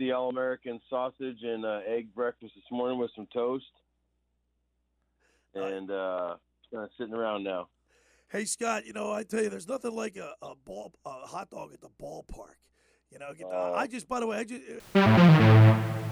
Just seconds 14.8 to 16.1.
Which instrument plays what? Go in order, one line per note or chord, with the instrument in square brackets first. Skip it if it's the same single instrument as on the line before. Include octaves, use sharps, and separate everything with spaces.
[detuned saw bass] G3
A2
F3
D#3
A2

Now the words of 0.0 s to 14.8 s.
the all American sausage and uh, egg breakfast this morning with some toast, and uh, kind of sitting around now. Hey Scott, you know I tell you, there's nothing like a, a ball a hot dog at the ballpark. You know, get the, Uh, I just by the way, I just